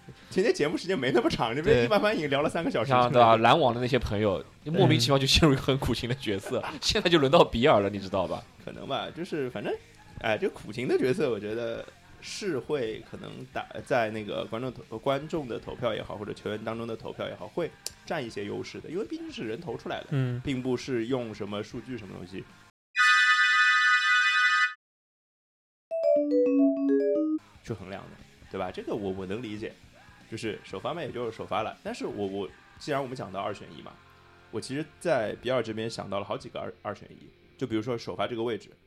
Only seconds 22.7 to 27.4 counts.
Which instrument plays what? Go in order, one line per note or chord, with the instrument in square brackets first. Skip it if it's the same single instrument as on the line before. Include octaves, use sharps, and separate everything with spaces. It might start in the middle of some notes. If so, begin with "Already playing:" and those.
[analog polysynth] D#6 F#6 G6 A6 B6 D#7
[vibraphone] E5
D5
D4
B4
C#4
E5
C#4
G#4
D5
D#4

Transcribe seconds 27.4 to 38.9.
去衡量的，对吧？这个我我能理解，就是首发嘛，也就是首发了。但是我我既然我们讲到二选一嘛，我其实，在比尔这边想到了好几个二二选一，就比如说首发这个位置，